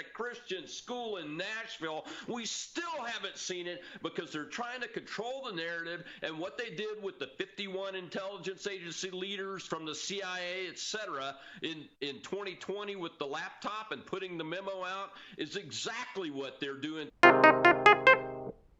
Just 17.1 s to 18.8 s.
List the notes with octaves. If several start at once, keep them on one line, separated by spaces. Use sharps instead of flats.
C3 D#3 G#3 C4 F4
D#4
F4
G#4
C5